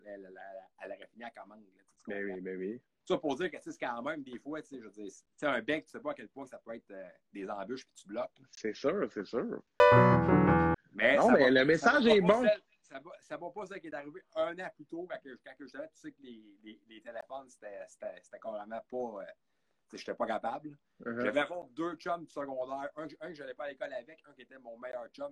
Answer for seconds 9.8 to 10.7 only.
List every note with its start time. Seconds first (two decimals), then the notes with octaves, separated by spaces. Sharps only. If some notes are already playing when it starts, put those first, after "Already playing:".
Already playing: B4 D5
9.91 B2 F#3
10.11 E2
10.28 D3 F#3
10.47 E2